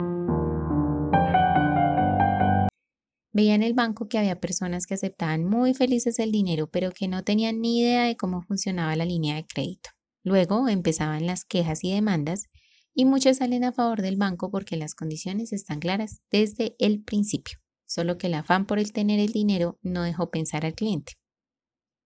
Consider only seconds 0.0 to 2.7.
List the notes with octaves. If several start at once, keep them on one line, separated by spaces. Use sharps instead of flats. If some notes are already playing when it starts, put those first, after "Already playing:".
Already playing: F3
D#2
D3
F2 G5
F#5
D3 F#5
F5
G1 F#5
G5
G1 F#5